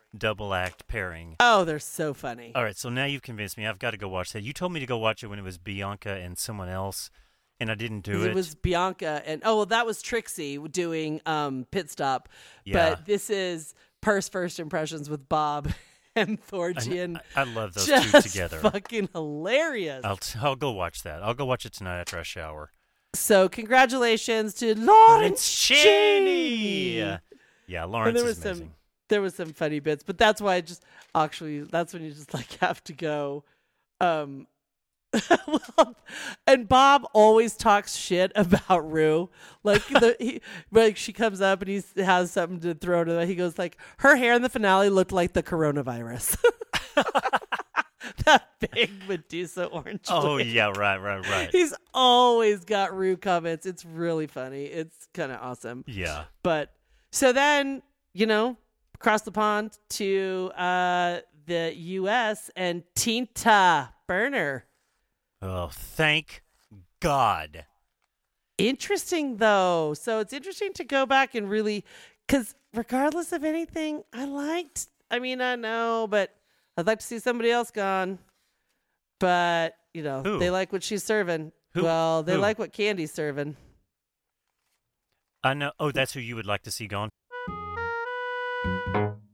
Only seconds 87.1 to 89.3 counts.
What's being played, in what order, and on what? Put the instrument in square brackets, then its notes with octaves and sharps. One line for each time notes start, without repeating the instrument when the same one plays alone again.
[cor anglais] B4
[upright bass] F2 [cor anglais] G#4
[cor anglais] A#4
B4
[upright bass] F#2
F#2
G#2